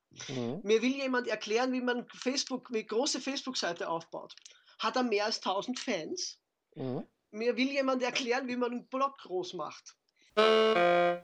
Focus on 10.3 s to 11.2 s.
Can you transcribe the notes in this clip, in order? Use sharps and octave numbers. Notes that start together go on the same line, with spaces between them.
A3
F3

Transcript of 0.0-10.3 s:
Mhm. Mir will jemand erklären, wie man Facebook, eine große Facebook-Seite aufbaut. Hat er mehr als 1000 Fans? Mhm. Mir will jemand erklären, wie man einen Blog groß macht